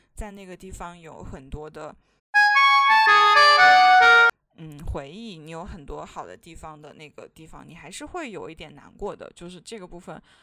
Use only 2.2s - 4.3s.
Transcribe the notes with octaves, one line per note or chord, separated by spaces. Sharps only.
G#5
C#6
A5
G#4
D5
F#5
A#4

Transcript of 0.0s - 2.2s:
在那个地方有很多的